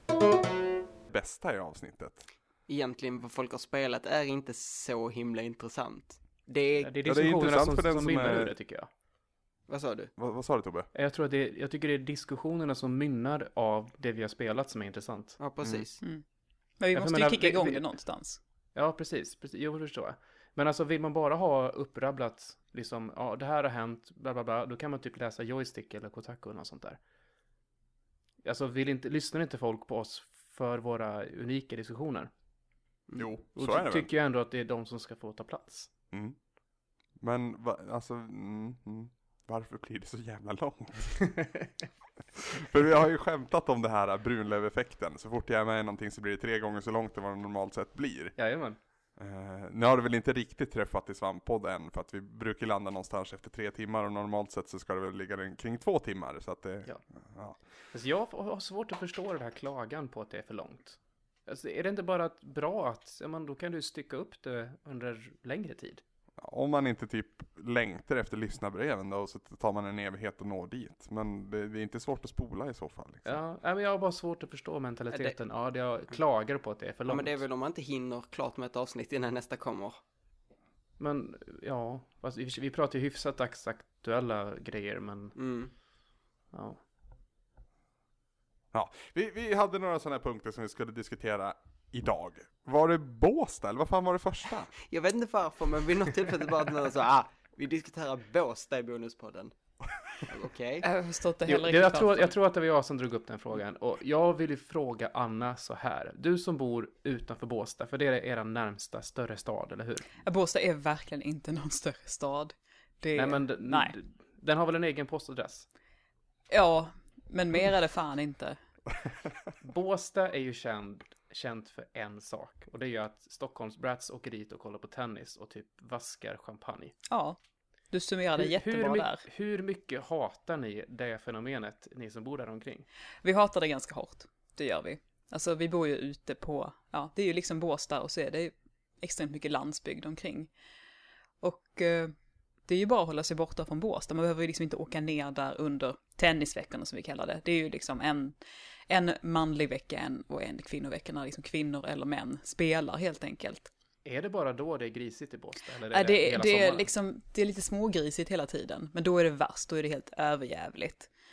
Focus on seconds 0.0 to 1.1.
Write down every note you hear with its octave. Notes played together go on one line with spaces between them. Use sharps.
E4
G#3
F#4
F#3